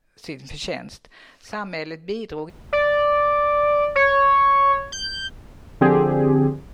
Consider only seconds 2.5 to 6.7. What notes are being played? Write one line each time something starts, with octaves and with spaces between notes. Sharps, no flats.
D5
C#5
G6
D3 F3 C4 G4 G#4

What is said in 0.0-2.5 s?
sin förtjänst. Samhället bidrog